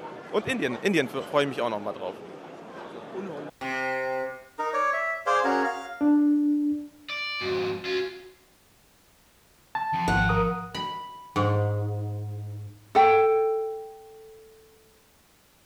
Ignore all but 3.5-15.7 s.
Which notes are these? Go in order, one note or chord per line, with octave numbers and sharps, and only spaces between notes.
C3
D#4 A#4
C#5 D5
E5
G#4 C5 D5 F5
C#4 F#4 G#4 A#4
F5
D4
D5
F2 G#2 F#4
C#4 F4 F#4
A5
F2
G#1 F#5
A#4 D#6
B5
G#2
A4 G5